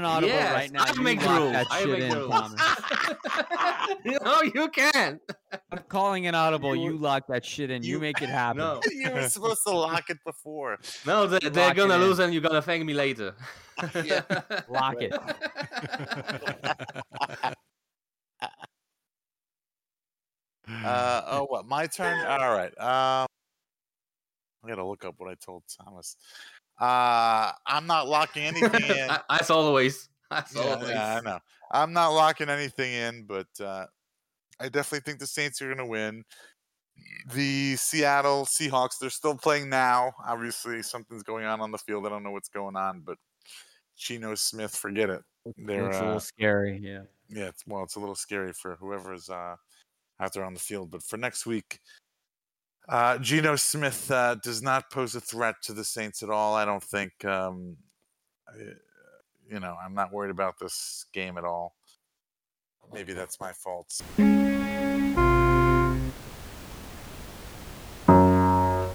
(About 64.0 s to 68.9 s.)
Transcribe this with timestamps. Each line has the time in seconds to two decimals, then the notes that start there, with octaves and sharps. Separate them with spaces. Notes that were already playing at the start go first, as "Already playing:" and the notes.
64.18 G#3 C#4
65.17 A1 C3 F4
68.08 F#2